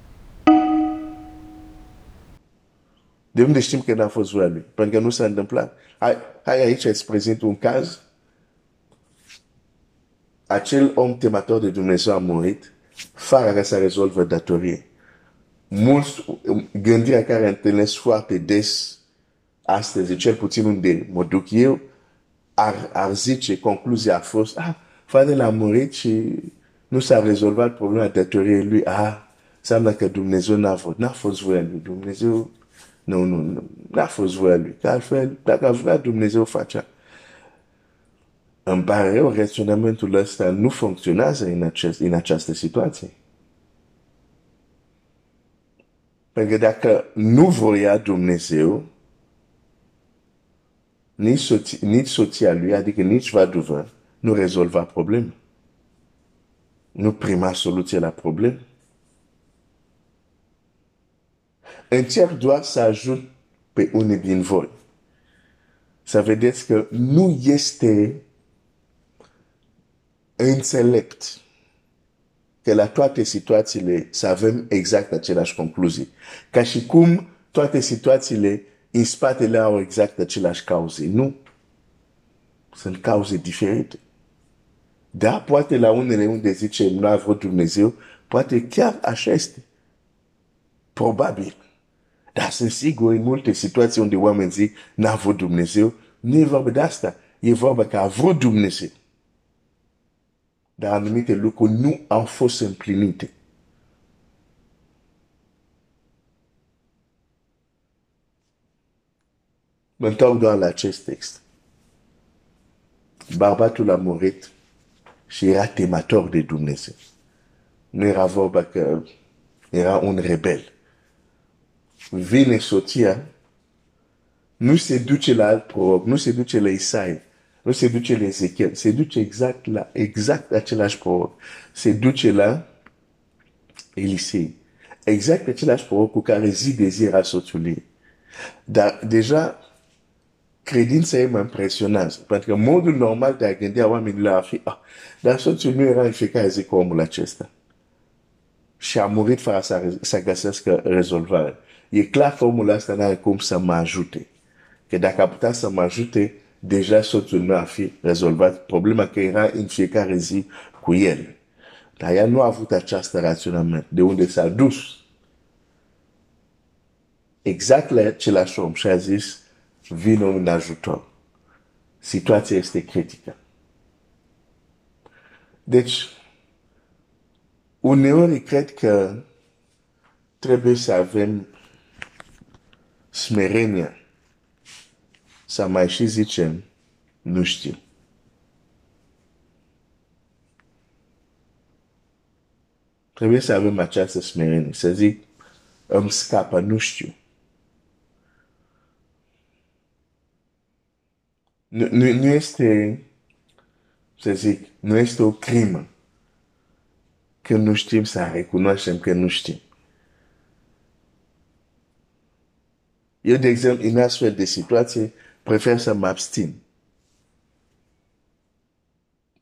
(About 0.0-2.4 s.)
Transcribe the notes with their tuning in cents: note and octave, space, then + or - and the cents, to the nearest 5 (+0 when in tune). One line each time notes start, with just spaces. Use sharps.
D#4 +0 F#5 +0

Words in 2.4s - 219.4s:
De unde știm că n-a fost voia lui? Pentru că nu s-a întâmplat. Hai, hai aici îți prezint un caz. Acel om temator de Dumnezeu a murit fără ca să rezolvă datorie. Mulți gândirea care întâlnesc foarte des astăzi, cel puțin unde mă duc eu, ar, ar zice, concluzia a fost, ah, fratele a murit și nu s-a rezolvat problema datoriei lui. Ah, înseamnă că Dumnezeu n-a fost, n-a fost voia lui. Dumnezeu, nu, nu, nu, n-a fost voia lui. Că altfel, dacă a vrea, Dumnezeu facea. Îmi pare rău, raționamentul ăsta nu funcționează în, acest, în această situație. Pentru că dacă nu voia Dumnezeu, nici, soț- nici soția lui, adică nici vaduvă, nu rezolva problema. Nu prima soluție la problem. Încerc doar să ajut pe unii din voi. Să vedeți că nu este înțelept că la toate situațiile să avem exact aceleași concluzii. Ca și cum toate situațiile în spatele au exact aceleași cauze. Nu. Sunt cauze diferite. Da, poate la unele unde zice nu a vrut Dumnezeu, poate chiar așa este. Probabil. Dar sunt sigur în multe situații unde oameni zic n-a vrut Dumnezeu, nu e vorba de asta. E vorba că a vrut Dumnezeu. Dar anumite lucruri nu au fost împlinite. Mă întorc doar la acest text. Bărbatul a murit și era temator de Dumnezeu. Nu era vorba că era un rebel. Vine soția, nu se duce la alt proroc, nu se duce la Isaia, nu se duce la Ezechiel, se duce exact la exact același proroc. Se duce la Elisei. Exact același proroc cu care zi de zi era soțul ei. Dar deja credința ei mă impresionează. Pentru că modul normal de a gândi a oamenilor ar fi, ah, dar soțul nu era în fiecare zi cu omul acesta. Și a murit fără să, să găsească rezolvare. E clar că omul ăsta n-are cum să mă ajute. Că dacă a putea să mă ajute, deja soțul nu ar fi rezolvat problema că era în fiecare zi cu el. Dar ea nu a avut această raționament. De unde s-a dus? Exact la același om și a zis, vină un ajutor. Situația este critică. Deci, uneori cred că trebuie să avem smerenia să mai și zicem, nu știu. Trebuie să avem această smerenie, să zic, îmi scapă, nu știu. Nu, nu, nu este, să zic, nu este o crimă că nu știm să recunoaștem că nu știm. Eu, de exemplu, în astfel de situație, prefer să mă abstin.